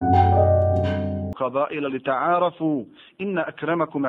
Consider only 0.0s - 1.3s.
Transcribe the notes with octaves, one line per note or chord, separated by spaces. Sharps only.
F#2 F#3 A3 F#5
G5
D5
D#5
D3 G3 C4